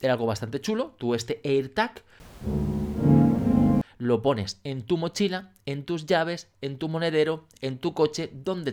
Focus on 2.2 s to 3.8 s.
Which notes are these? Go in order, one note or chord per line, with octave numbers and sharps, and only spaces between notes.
G#1 D2
D#2 G#2 D3 F3 A#3 C#4
G1 D2 G#2 A#3 C4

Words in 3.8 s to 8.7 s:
lo pones en tu mochila, en tus llaves, en tu monedero, en tu coche, donde